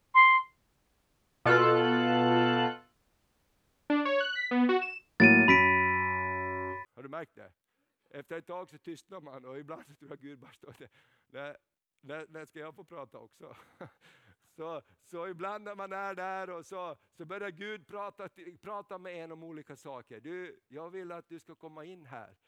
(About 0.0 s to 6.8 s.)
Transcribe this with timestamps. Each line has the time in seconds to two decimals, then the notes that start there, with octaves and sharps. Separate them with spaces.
0.15 C6
1.46 B2 F4 A4 F#6
3.90 D4
4.05 C#5
4.20 F#6
4.35 B6
4.51 B3
4.69 F#4
4.81 E7
5.20 A2 F#3 A#3 A6 D7 D#7
5.48 F#2 B5 B6 D7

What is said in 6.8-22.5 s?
Har du märkt det? Efter ett tag så tystnar man och ibland så tror jag Gud bara står där. När, ska jag få prata också? Så, så ibland när man är där och så, så börjar Gud prata, prata med en om olika saker. Du, jag vill att du ska komma in här.